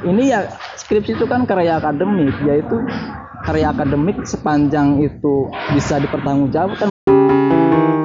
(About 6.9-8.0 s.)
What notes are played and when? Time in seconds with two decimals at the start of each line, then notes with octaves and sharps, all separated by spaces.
7.07 C#3 G4
7.29 C#3
7.50 E3
7.72 D#3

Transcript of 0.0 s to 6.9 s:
ini ya skripsi itu kan karya akademik yaitu karya akademik sepanjang itu bisa dipertanggungjawabkan